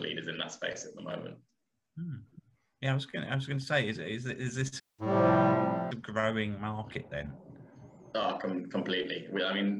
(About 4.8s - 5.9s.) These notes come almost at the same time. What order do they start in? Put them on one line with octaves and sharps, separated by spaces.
A2 G3 C3 F3